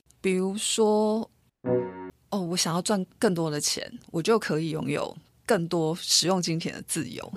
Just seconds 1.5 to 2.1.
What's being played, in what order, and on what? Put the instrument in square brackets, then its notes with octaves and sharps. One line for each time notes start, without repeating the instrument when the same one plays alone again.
[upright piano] F#2 [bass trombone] B2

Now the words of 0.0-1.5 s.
比如说，